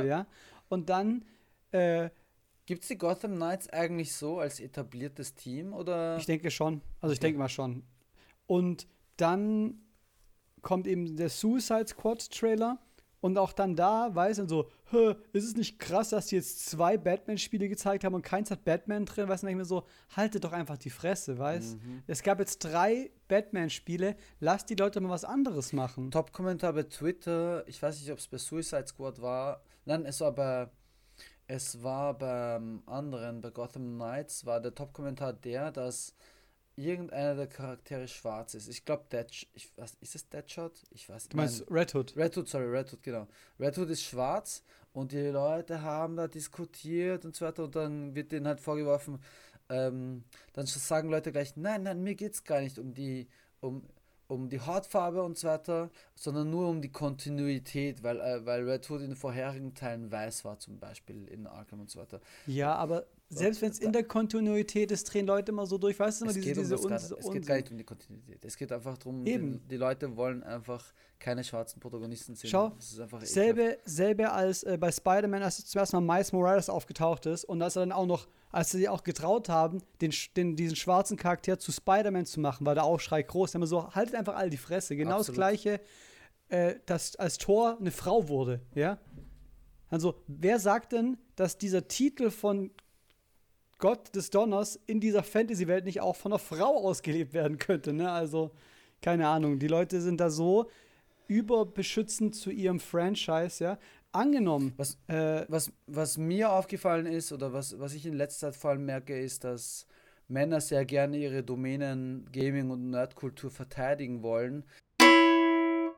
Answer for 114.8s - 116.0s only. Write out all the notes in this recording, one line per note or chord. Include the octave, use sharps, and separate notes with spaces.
E4 C#5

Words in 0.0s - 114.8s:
ja. Und dann äh, Gibt es die Gotham Knights eigentlich so als etabliertes Team oder? Ich denke schon. Also ich denke mal schon. Und dann kommt eben der Suicide Squad Trailer und auch dann da weiß man so, ist es nicht krass, dass die jetzt zwei Batman-Spiele gezeigt haben und keins hat Batman drin? Weißt du, nicht mehr so, haltet doch einfach die Fresse, weißt mhm. Es gab jetzt drei Batman-Spiele, lass die Leute mal was anderes machen. Top-Kommentar bei Twitter, ich weiß nicht, ob es bei Suicide Squad war, nein, es war bei es war beim anderen, bei Gotham Knights, war der Top-Kommentar der, dass irgendeiner der Charaktere schwarz ist. Ich glaube, Dead, ich was ist es Deadshot? Ich weiß. Du meinst Red Hood? Red Hood, sorry, Red Hood, genau. Red Hood ist schwarz und die Leute haben da diskutiert und so weiter und dann wird denen halt vorgeworfen, ähm, dann sagen Leute gleich, nein, nein, mir geht es gar nicht um die, um um die Hautfarbe und so weiter, sondern nur um die Kontinuität, weil, äh, weil Red Hood in den vorherigen Teilen weiß war, zum Beispiel in Arkham und so weiter. Ja, aber selbst wenn es in der Kontinuität ist, drehen Leute immer so durch, weißt du immer, es diese, geht diese um Es geht gar nicht um die Kontinuität. Es geht einfach darum, Eben. Die, die, Leute wollen einfach keine schwarzen Protagonisten sehen. Schau, selbe, selbe als äh, bei Spider-Man, als zuerst mal Miles Morales aufgetaucht ist und als er dann auch noch, als sie auch getraut haben, den, den, diesen schwarzen Charakter zu Spider-Man zu machen, war der Aufschrei groß. Immer so, haltet einfach all die Fresse. Genau Absolut. das Gleiche, äh, dass als Thor eine Frau wurde, ja? Also, wer sagt denn, dass dieser Titel von Gott des Donners in dieser Fantasy-Welt nicht auch von einer Frau ausgelebt werden könnte. Ne? Also, keine Ahnung. Die Leute sind da so überbeschützend zu ihrem Franchise, ja. Angenommen. Was, äh, was, was mir aufgefallen ist oder was, was ich in letzter Zeit vor allem merke, ist, dass Männer sehr gerne ihre Domänen Gaming und Nerdkultur verteidigen wollen.